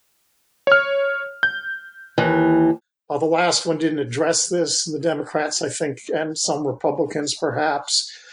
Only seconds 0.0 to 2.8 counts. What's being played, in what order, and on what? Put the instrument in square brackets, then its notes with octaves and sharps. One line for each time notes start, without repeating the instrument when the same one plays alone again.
[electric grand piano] C#5 F6
G6
[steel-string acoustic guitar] D#2 E3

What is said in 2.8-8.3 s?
Uh, the last one didn't address this. And the Democrats, I think, and some Republicans perhaps,